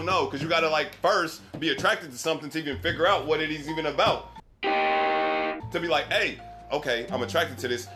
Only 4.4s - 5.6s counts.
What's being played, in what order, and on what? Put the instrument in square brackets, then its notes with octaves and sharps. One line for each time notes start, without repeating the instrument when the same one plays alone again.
[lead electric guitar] D#4 G4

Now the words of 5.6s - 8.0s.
To be like, hey, okay, I'm attracted to this.